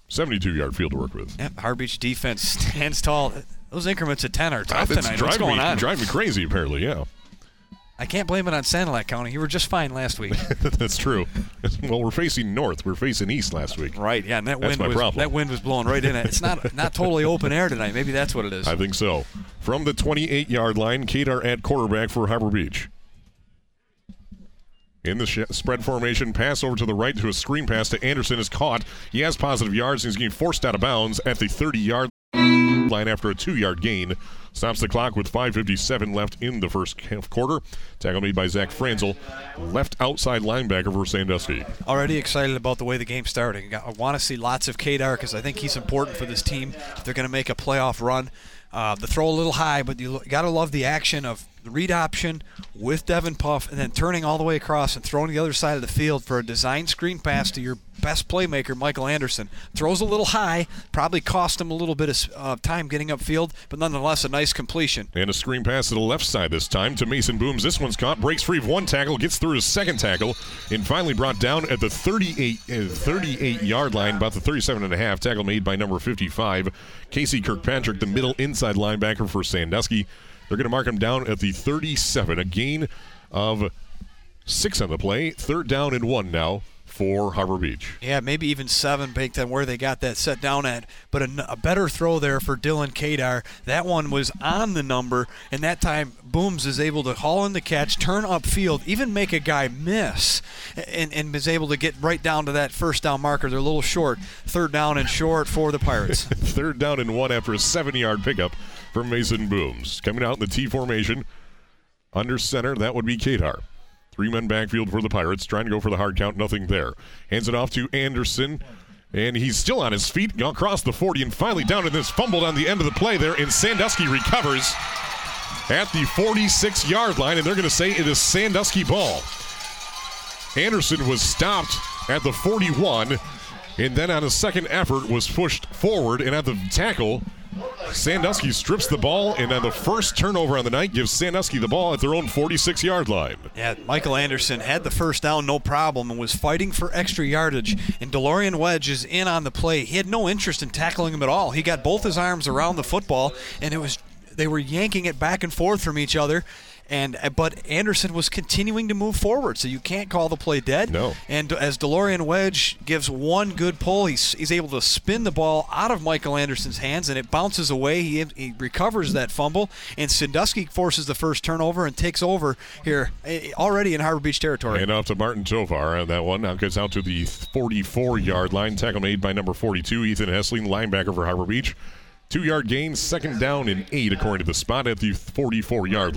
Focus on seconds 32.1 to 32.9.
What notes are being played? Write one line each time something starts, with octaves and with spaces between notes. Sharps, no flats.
B2 E4
C3